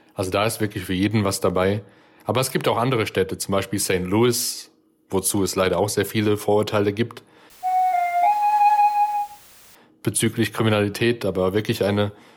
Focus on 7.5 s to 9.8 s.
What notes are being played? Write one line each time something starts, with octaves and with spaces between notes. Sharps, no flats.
F#5
F5
G#5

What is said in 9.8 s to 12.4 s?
bezüglich Kriminalität, aber wirklich eine